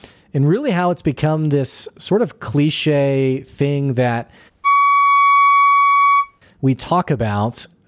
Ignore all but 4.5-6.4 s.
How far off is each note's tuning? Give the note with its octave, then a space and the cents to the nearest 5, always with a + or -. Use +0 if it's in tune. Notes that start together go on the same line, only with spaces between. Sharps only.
C#6 +30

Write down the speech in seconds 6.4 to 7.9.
we talk about,